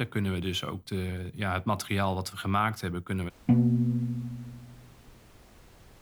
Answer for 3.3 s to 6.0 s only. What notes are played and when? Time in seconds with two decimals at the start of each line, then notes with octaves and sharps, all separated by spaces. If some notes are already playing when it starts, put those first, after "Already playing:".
3.49 B2 A#3 B3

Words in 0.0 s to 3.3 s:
Daar kunnen we dus ook de, ja, het materiaal wat we gemaakt hebben, kunnen we